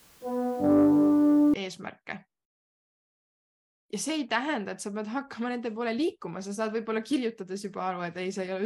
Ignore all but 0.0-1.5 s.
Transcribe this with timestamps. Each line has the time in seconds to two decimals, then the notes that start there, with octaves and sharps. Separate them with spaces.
0.23 B3
0.59 G2 D3 G3 D4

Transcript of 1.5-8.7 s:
eesmärke. Ja see ei tähenda, et sa pead hakkama nende poole liikuma, sa saad võib-olla kirjutades juba aru, et ei, see ei ole